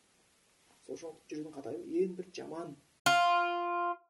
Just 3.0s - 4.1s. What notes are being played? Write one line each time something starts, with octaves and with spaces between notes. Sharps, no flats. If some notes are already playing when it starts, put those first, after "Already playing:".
F4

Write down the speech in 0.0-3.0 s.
сол үшін жүректің қатаюы ең бір жаман